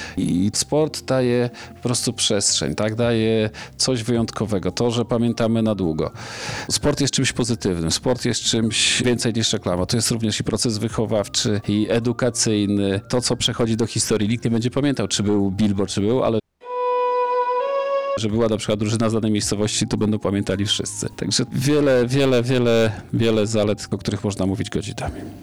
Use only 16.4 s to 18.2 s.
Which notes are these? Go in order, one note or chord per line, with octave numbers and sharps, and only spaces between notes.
B4
C#5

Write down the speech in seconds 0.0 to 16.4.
I sport daje po prostu przestrzeń, tak? Daje coś wyjątkowego. To, że pamiętamy na długo. Sport jest czymś pozytywnym. Sport jest czymś więcej niż reklama. To jest również i proces wychowawczy, i edukacyjny. To, co przechodzi do historii, nikt nie będzie pamiętał, czy był billboard, czy był, ale